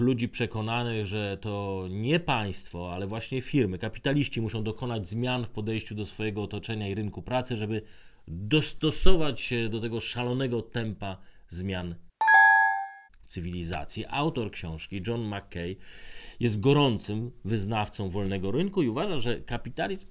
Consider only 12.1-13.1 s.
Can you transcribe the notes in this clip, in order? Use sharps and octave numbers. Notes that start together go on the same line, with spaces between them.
A5
G#6
G5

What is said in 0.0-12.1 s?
ludzi przekonanych, że to nie państwo, ale właśnie firmy, kapitaliści muszą dokonać zmian w podejściu do swojego otoczenia i rynku pracy, żeby dostosować się do tego szalonego tempa zmian